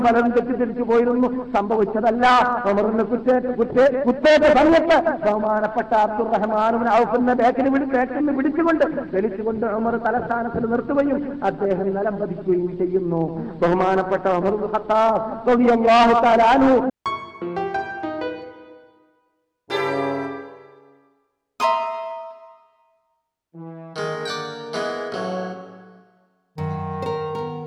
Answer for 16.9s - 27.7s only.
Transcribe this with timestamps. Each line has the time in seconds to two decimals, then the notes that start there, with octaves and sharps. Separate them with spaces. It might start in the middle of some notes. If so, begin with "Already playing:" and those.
17.06 C#6
17.42 F3
17.56 G4
17.74 G5
18.03 D#4
18.21 B4
19.70 G2 C#3 E4 G4 A4
21.60 E5 A#5 C6 D#6
23.55 E3
23.96 D3 D#3 G#3 A#3 A#4
24.26 D5 F#5 G5
24.73 E3 G#3 B3
25.12 A1 F#3 A4 C#5 E5
26.58 F#2 D#3
27.02 A#4 C5
27.35 B3 A#4